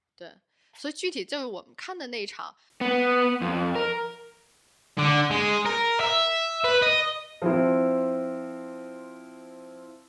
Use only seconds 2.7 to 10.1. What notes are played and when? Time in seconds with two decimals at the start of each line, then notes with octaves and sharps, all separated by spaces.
2.81 B3
3.41 F2
3.75 A#4
4.98 D3
5.31 G#3
5.66 A#4
6.01 E5
6.64 B4
6.82 D#5
7.42 F3 C4 E4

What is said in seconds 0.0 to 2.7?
对，所以具体就是我们看的那一场，